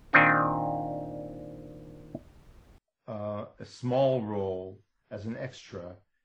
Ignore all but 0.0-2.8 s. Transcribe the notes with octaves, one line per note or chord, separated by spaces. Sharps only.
A#2 D#3 C4 D4 D#4